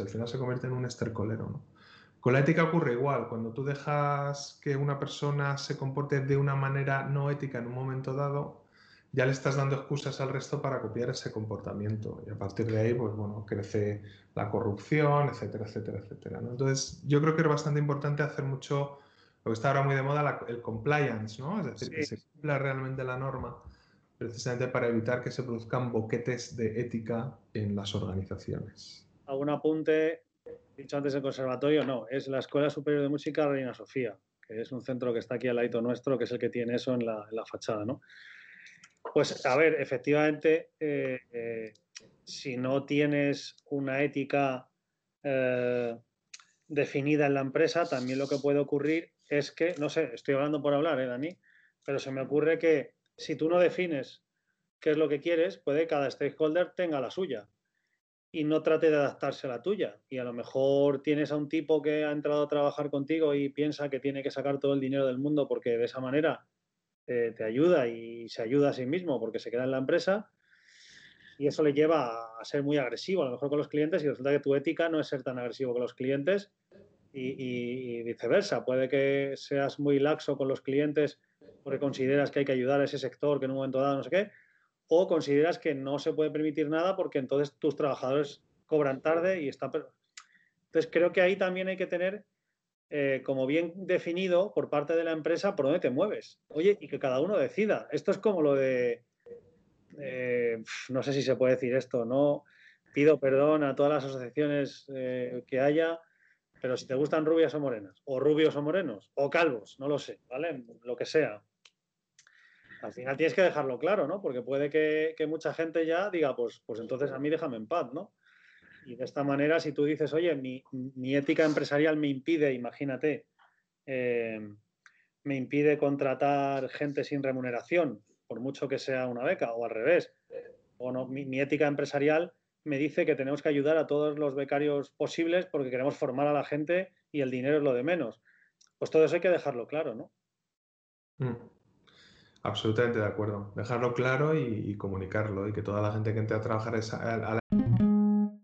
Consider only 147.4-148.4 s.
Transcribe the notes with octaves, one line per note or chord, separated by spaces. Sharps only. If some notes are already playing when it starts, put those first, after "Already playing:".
G#3
C4
A#2
F#3
G#3